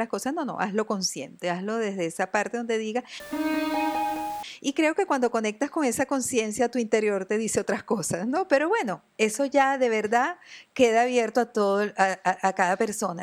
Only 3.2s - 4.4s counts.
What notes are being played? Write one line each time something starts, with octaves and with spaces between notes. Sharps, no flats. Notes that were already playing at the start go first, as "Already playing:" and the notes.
Already playing: D5
D4 D#4
D4
G#5
G#5
G#5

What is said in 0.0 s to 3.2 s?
las cosas. No, no, hazlo consciente, hazlo desde esa parte donde diga.